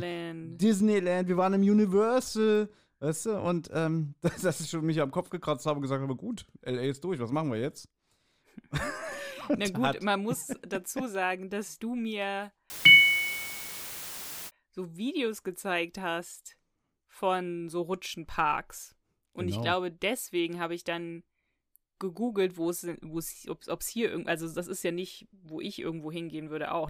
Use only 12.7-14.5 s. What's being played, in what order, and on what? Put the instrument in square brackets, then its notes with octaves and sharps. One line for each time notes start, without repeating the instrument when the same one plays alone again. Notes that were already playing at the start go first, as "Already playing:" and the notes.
[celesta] C#7 F#7